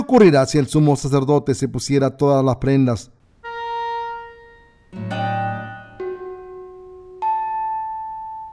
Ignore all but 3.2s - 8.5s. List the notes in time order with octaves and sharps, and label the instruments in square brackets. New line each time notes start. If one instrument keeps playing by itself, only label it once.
[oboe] A#4
[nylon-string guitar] A2 F#3
[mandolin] D4 D#5 G5
[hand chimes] F#4
A5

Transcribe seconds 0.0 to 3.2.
ocurrirá si el sumo sacerdote se pusiera todas las prendas